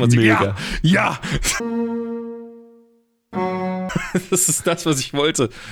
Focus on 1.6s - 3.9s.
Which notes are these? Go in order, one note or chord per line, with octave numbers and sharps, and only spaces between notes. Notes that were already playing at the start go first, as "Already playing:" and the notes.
Already playing: A#3
F#3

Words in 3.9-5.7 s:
das ist das, was ich wollte.